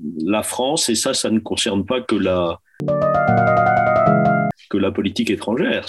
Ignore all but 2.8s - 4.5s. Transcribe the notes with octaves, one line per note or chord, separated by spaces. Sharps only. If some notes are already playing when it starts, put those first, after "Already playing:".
Already playing: D3 F#3 A#3
D5
D#5
F5
A#2 F#3 A#3 F#5
F5
D#5
F5
F#5
F5
D#5
E5
C#3 E3 G#3 F5
F5